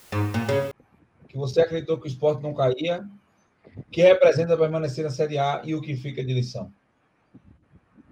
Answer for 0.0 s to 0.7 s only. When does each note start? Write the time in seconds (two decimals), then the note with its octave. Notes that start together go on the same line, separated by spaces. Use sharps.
0.12 G#2
0.34 A#2
0.49 C#3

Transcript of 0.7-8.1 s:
que você acreditou que o esporte não caía, que representa permanecer na Série A e o que fica de lição?